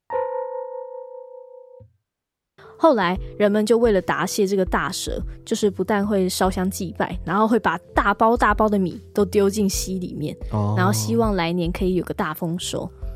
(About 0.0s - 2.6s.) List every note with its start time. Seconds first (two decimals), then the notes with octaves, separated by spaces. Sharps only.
0.10 B4 C5 A5 A#5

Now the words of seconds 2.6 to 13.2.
后来人们就为了答谢这个大蛇，就是不但会烧香祭拜，然后会把大包大包的米都丢进溪里面，哦、然后希望来年可以有个大丰收。